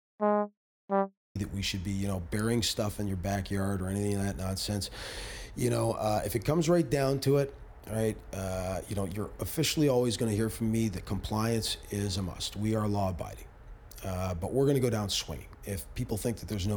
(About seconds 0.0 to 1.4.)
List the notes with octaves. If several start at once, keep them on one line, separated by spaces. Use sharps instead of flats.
G#3
G3